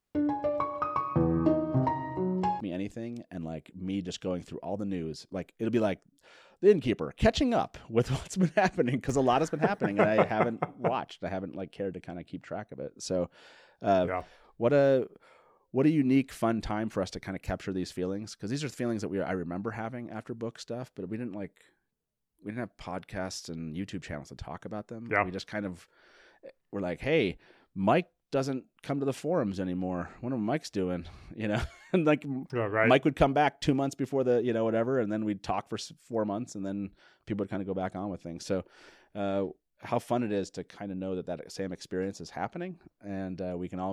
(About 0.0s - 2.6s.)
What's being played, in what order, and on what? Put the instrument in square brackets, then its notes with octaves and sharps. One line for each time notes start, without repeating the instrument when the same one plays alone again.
[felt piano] D4
G#5
D5
C#6
D#6
C#6
E2
D#4
C3
A#5
F#3
G#5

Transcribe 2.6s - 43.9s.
me anything and like me just going through all the news. Like it'll be like the innkeeper catching up with what's been happening because a lot has been happening and I haven't watched. I haven't like cared to kind of keep track of it. So uh, Yeah. what a what a unique fun time for us to kind of capture these feelings because these are feelings that we I remember having after book stuff, but we didn't like we didn't have podcasts and YouTube channels to talk about them. Yeah. We just kind of were like, hey, Mike doesn't come to the forums anymore. Wonder what Mike's doing, you know? and like Yeah, right. Mike would come back two months before the, you know, whatever, and then we'd talk for four months, and then people would kind of go back on with things. So, uh, how fun it is to kind of know that that same experience is happening, and uh, we can all